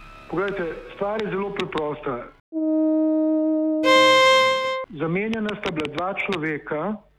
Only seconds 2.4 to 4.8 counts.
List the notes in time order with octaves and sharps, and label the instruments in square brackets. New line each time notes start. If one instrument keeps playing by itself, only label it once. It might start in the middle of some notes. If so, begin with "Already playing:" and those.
[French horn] D#4
[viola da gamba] C5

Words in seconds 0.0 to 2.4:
Poglejte, stvar je zelo preprosta.